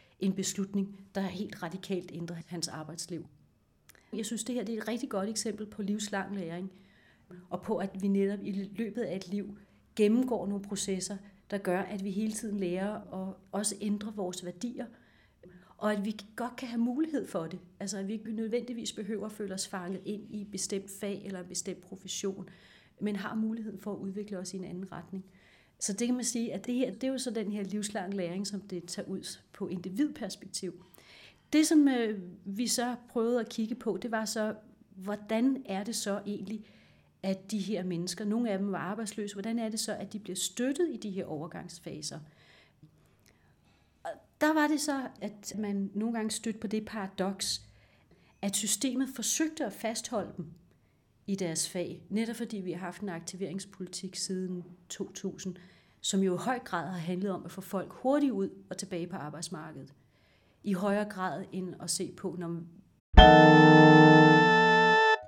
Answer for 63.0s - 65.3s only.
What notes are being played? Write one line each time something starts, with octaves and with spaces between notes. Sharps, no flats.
D#3 F3 B3 A4 D#5 F#5 G7